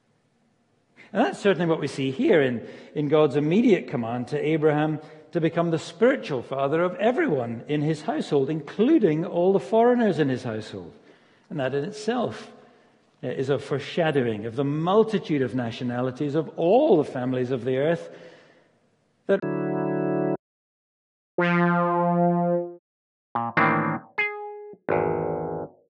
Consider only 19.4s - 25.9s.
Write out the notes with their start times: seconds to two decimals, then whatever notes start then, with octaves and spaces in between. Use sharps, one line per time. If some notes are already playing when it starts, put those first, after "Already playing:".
19.43 D3 F#3 E4
21.38 F3
23.35 A#2
23.57 A2 D#3 E3 A#3 C4 D4
24.18 G#4 G#5
24.89 G#1 E2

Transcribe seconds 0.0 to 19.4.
And that's certainly what we see here in, in God's immediate command to Abraham to become the spiritual father of everyone in his household, including all the foreigners in his household. And that in itself uh, is a foreshadowing of the multitude of nationalities of all the families of the earth that